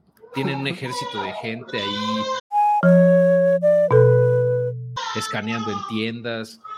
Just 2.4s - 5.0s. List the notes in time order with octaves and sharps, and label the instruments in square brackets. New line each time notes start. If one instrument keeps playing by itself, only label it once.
[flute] G#5
[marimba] F3 [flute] C#5
[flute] D5
[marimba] B2 A4 [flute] B4